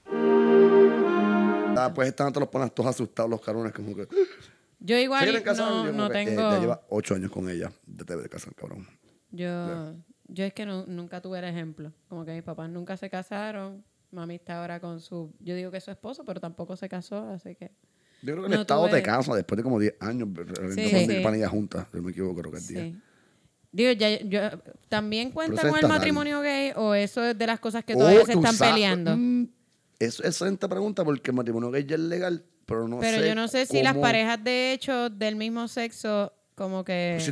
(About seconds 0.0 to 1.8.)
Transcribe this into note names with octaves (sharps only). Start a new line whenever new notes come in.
F3 A#3 D#4 G4
G#3 D#4 F4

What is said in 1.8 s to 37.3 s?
Estaba- pues estaban todos los ponas todos asustados los cabrones. Como que... Yo ¿Se igual quieren casar? no, Yo no que, eh, tengo... ya lleva ocho años con ella. Te debe casar, cabrón. Yo, yo es que no- nunca tuve el ejemplo. Como que mis papás nunca se casaron. Mami está ahora con su... Yo digo que es su esposo, pero tampoco se casó, así que... Yo creo que el No Estado tuve- te casa después de como 10 años. Sí, Sí, panillas juntas. Yo me equivoco, creo que es 10. Sí. Digo, ya, yo, ¿también cuenta Pero con el matrimonio gay o eso es de las cosas que Oh, todavía se tú están sabes. peleando? Mm, Eso es excelente pregunta porque el matrimonio gay ya es legal, pero no Pero sé yo no sé si las parejas de hecho del mismo sexo como que Pues Si